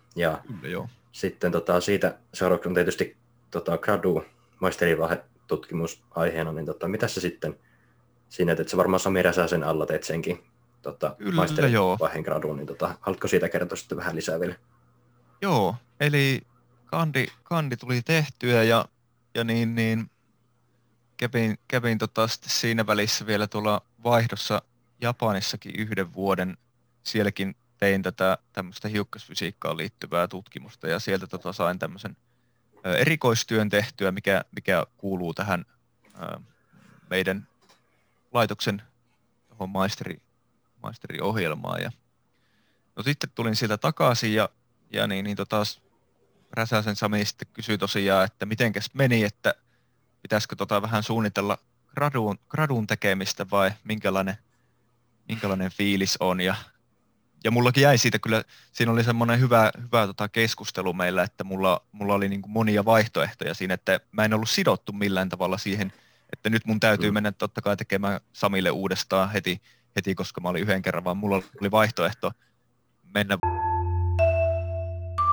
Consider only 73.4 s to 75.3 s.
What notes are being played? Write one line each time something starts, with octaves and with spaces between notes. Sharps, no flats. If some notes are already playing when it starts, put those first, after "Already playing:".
F2
E5
D6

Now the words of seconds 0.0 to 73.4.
ja Kyllä, joo. sitten tota, siitä seuraavaksi on tietysti tota, gradu maisterivahe tutkimusaiheena, niin tota, mitä sä sitten siinä, että sä varmaan Sami Räsäsen alla teet senkin tota, maisterivaiheen graduun, niin tota, haluatko siitä kertoa sitten vähän lisää vielä? Joo, eli kandi, kandi tuli tehtyä ja, ja niin, niin kävin, kävin tota siinä välissä vielä tuolla vaihdossa Japanissakin yhden vuoden. Sielläkin tein tätä tämmöistä hiukkasfysiikkaan liittyvää tutkimusta ja sieltä tota sain tämmöisen erikoistyön tehtyä, mikä, mikä kuuluu tähän meidän laitoksen maisteri, maisteriohjelmaan. Ja, no sitten tulin sieltä takaisin ja, ja niin, niin tota, Räsäsen Sami sitten kysyi tosiaan, että mitenkäs meni, että pitäisikö tota vähän suunnitella graduun, graduun tekemistä vai minkälainen, minkälainen fiilis on. Ja, ja mullakin jäi siitä kyllä, siinä oli semmoinen hyvä, hyvä tota keskustelu meillä, että mulla, mulla oli niin monia vaihtoehtoja siinä, että mä en ollut sidottu millään tavalla siihen, että nyt mun täytyy mm. mennä totta kai tekemään Samille uudestaan heti, heti, koska mä olin yhden kerran, vaan mulla oli vaihtoehto mennä